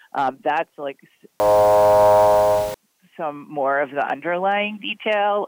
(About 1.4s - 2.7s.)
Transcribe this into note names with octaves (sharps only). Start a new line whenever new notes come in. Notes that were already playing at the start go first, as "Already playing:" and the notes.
Already playing: G#2